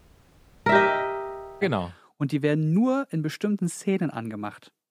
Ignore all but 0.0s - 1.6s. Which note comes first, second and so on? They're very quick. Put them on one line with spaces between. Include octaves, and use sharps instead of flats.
A#4 E5 G4 D#5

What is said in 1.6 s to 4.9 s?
genau. Und die werden nur in bestimmten Szenen angemacht.